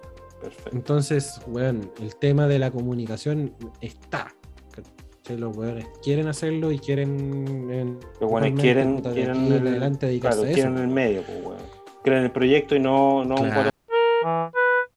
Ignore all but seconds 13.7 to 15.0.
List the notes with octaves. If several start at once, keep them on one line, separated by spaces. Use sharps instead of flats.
A#4
E3
B4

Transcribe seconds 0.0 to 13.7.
Perfecto. Entonces, weón, el tema de la comunicación está. ¿Cachai? Los weones quieren hacerlo y quieren. en- Los realmente, quieren, quieren, el, adelante dedicarse claro, a eso. quieren el medio, pues, weón. Quieren el proyecto y no, no un Claro.